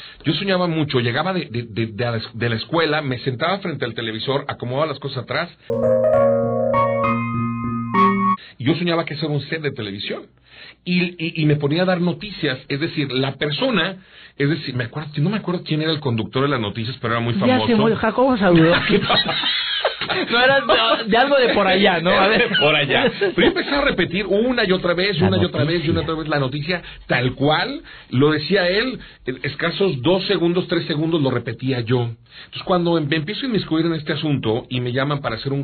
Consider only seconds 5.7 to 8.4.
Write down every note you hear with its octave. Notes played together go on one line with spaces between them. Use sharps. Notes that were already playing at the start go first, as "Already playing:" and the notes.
Already playing: A#2 A#3 A#4 C5 C#5
A#2 C5 D#5
D#5
A#2 C#5 F5
A#2
A#2 A#5 C#6
A#2 C6 D#6
A#2
A#2
G3 A#5 C#6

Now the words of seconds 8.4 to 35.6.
y yo soñaba que eso era un set de televisión. Y, y, y me ponía a dar noticias, es decir, la persona, es decir, me acuerdo, no me acuerdo quién era el conductor de las noticias, pero era muy Ya famoso. se muy, Jacobo saludó. No era de, de algo de por allá, ¿no? A ver. por allá. Pero yo empecé a repetir una y otra vez, La una y otra vez, y una y otra vez la noticia, tal cual lo decía él, en escasos dos segundos, tres segundos lo repetía yo. Entonces cuando me empiezo a inmiscuir en este asunto y me llaman para hacer un